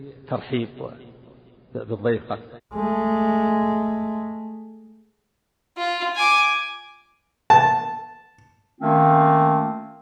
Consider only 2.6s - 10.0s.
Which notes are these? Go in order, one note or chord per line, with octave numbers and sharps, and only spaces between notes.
G#3 A3
F4
G#5 D6
A5
D#3 A3 A#3 C4 C#4 F4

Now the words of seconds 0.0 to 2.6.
ترحيب بالضيف قال